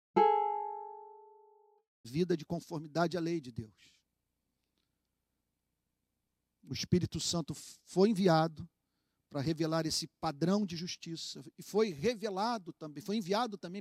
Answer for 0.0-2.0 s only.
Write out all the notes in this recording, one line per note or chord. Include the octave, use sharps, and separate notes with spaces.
G#4 A4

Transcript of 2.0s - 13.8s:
vida de conformidade à lei de Deus. O Espírito Santo foi enviado para revelar esse padrão de justiça e foi revelado também, foi enviado também